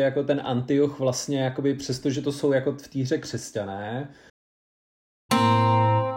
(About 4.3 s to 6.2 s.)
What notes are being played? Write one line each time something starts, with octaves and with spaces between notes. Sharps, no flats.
A2 A#3 C4 A#5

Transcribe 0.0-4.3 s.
jako ten Antioch vlastně jakoby přesto, že to jsou jako v té hře křesťané,